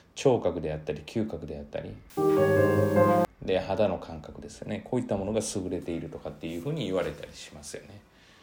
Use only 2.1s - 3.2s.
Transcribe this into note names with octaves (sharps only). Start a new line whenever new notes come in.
D#3 G4
G#2 C#5
G#2 C5
G#2 C#5
F3 C5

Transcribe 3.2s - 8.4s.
で肌の感覚ですよね。こういったものが優れているとかっていうふうに言われたりしますよね。